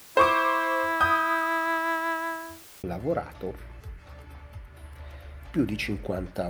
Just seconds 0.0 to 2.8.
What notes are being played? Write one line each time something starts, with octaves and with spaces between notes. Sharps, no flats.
E4 C5 C#6 D6
D#6 G6